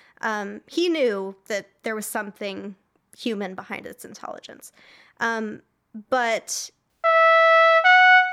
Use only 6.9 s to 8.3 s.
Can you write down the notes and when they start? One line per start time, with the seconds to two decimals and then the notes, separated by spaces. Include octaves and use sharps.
7.05 E5
7.85 F#5